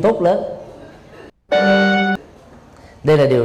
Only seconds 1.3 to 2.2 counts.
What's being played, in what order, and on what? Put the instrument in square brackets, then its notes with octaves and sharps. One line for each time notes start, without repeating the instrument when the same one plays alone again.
[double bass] G3 [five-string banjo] A4 A#4 D5 [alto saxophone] F#5